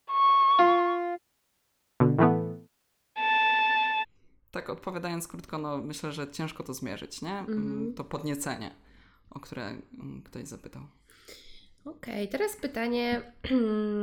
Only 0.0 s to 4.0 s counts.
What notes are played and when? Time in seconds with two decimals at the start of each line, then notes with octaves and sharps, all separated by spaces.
0.12 C#6
0.59 F4
2.00 B2 D3
2.19 A2 E3 A3 B3
3.19 A5